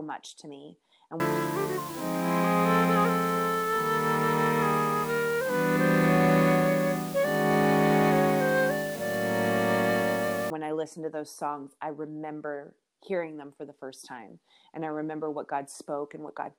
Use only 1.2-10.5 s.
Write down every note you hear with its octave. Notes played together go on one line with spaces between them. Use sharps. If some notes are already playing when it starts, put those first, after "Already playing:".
Already playing: D3 F3 A3 E4
G4
F#4
F4
E4
F3 G#3 C4 D#4
E4
G#4
A4
A4
G#4
A#4
A4
D#3 G3 A#3
G#4
A#4
C5
E3 G3 B3 D4 F#4 B4
C5
C#5
C#5
D#3 G#3 C#4 F#4 D5
C#5
C5
D5
A2 F#3 A#3 C#4 D5